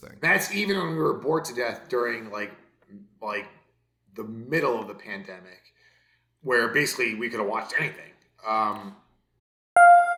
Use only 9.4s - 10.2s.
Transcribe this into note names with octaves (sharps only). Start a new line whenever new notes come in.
F5